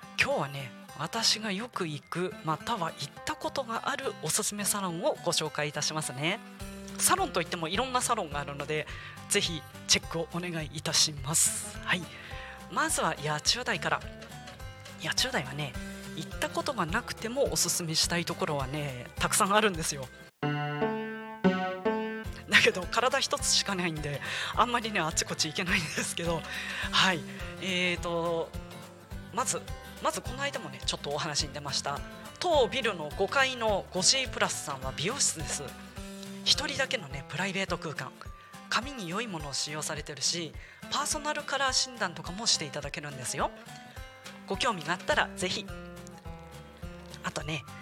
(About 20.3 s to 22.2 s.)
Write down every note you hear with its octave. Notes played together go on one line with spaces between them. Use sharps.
D3
A3
F#3
A3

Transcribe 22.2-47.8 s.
だけど体一つしかないんであんまりねあっちこっち行けないんですけど。はい。えーとまずまずこの間もねちょっとお話に出ました。当ビルの5階の 5C プラスさんは美容室です。1人だけのねプライベート空間。髪に良いものを使用されてるしパーソナルカラー診断とかもしていただけるんですよ。ご興味があったら是非あとね、